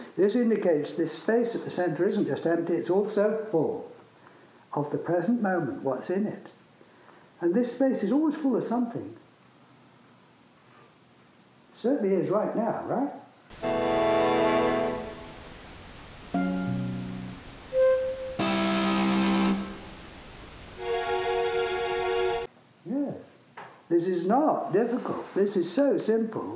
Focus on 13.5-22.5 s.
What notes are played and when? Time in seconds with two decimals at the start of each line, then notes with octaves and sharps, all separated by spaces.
13.62 E2 B2 A3 E4
16.34 F#3 C#4 F5
16.67 B2
17.73 C5
18.40 G3 E4
20.76 F#4 A#4 F5 G#5